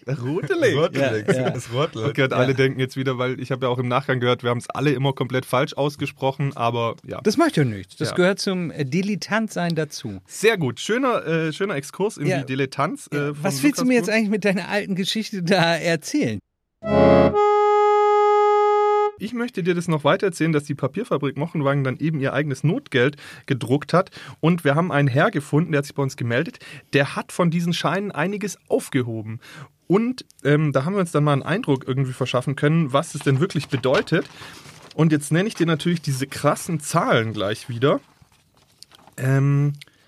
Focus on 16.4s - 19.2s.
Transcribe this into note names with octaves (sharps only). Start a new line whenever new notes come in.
F2 C#3 G#3 E5
G#4